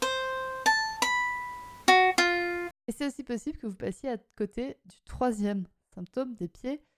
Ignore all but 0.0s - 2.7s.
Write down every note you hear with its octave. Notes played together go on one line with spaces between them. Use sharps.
C5
A5
B5
F#4
F4